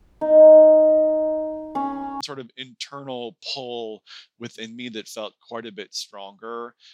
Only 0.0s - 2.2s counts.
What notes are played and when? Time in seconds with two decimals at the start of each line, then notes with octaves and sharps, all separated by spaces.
0.21 D#4
1.75 C#4